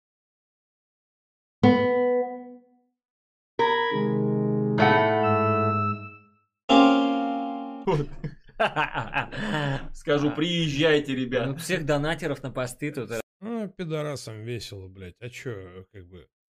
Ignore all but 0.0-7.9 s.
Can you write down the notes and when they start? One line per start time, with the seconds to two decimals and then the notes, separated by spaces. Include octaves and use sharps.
1.63 B3
3.59 A#4 B5 G#6
3.92 C3 D#3 G#3
4.78 A2 A3 F#5
5.23 G#2 E6
6.69 A#3 C4 C#4 F4 G4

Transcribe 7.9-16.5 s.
Вот. Скажу, приезжайте, Ну, ребят. всех донатеров на посты тут. Ну, пидорасам весело, блядь. А чё, как бы...